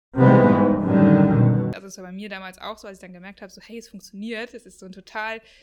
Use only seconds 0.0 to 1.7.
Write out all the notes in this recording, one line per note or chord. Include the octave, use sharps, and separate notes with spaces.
C3 D#3 E3 G3 G#3 B3
G#2
F#2 A2 D3 D#3 G3
B2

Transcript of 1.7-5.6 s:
Also es war bei mir damals auch so, als ich dann gemerkt habe, so hey, es funktioniert. Es ist so ein total